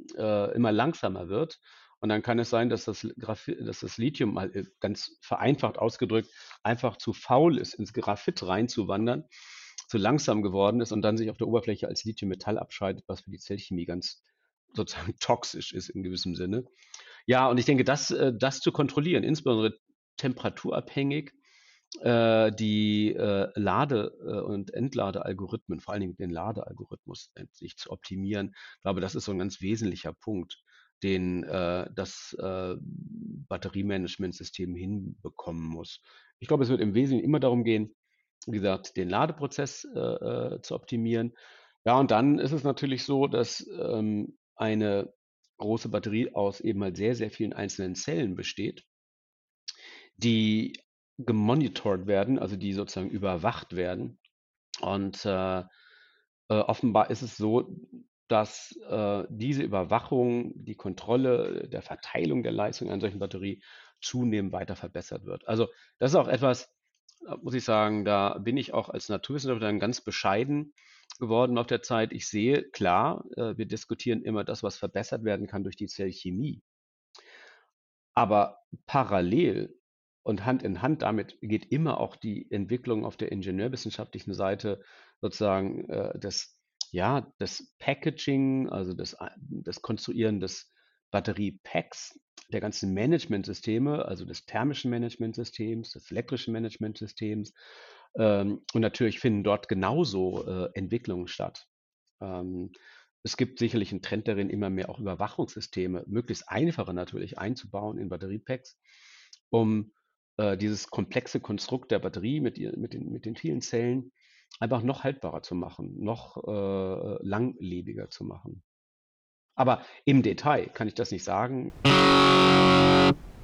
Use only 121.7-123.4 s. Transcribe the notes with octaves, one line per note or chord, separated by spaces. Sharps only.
C#3 F#3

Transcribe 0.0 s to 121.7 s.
äh, immer langsamer wird. Und dann kann es sein, dass das, Graphit, dass das Lithium mal äh, ganz vereinfacht ausgedrückt einfach zu faul ist, ins Graphit reinzuwandern, zu langsam geworden ist und dann sich auf der Oberfläche als Lithiummetall abscheidet, was für die Zellchemie ganz sozusagen toxisch ist in gewissem Sinne. Ja, und ich denke, das, äh, das zu kontrollieren, insbesondere temperaturabhängig äh, die äh, Lade- und Entladealgorithmen, vor allen Dingen den Ladealgorithmus endlich zu optimieren. Ich glaube, das ist so ein ganz wesentlicher Punkt, den das Batteriemanagementsystem hinbekommen muss. Ich glaube, es wird im Wesentlichen immer darum gehen, wie gesagt, den Ladeprozess äh, zu optimieren. Ja, und dann ist es natürlich so, dass ähm, eine große Batterie aus eben halt sehr, sehr vielen einzelnen Zellen besteht die gemonitort werden, also die sozusagen überwacht werden. Und äh, äh, offenbar ist es so, dass äh, diese Überwachung, die Kontrolle der Verteilung der Leistung einer solchen Batterie zunehmend weiter verbessert wird. Also das ist auch etwas, muss ich sagen, da bin ich auch als Naturwissenschaftler ganz bescheiden geworden auf der Zeit. Ich sehe klar, äh, wir diskutieren immer das, was verbessert werden kann durch die Zellchemie. Aber parallel und Hand in Hand damit geht immer auch die Entwicklung auf der ingenieurwissenschaftlichen Seite sozusagen äh, des, ja, des Packaging, also des, des Konstruieren des Batteriepacks der ganzen Managementsysteme, also des thermischen Managementsystems, des elektrischen Managementsystems. Ähm, und natürlich finden dort genauso äh, Entwicklungen statt. Ähm, es gibt sicherlich einen Trend darin, immer mehr auch Überwachungssysteme, möglichst einfache natürlich, einzubauen in Batteriepacks, um äh, dieses komplexe Konstrukt der Batterie mit, mit, den, mit den vielen Zellen einfach noch haltbarer zu machen, noch äh, langlebiger zu machen. Aber im Detail kann ich das nicht sagen.